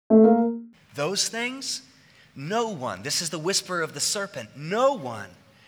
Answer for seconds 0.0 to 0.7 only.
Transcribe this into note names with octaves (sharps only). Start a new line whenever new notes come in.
A3
A#3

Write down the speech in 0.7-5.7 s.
Those things, no one, this is the whisper of the serpent, no one